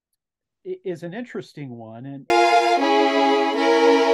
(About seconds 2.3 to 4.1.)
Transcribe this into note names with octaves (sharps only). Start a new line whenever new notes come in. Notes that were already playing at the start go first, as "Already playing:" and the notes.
Already playing: F4 A#4 F5 G#5
C#4 E4 G#4
C#4 E4 A#4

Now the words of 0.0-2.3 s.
is an interesting one, and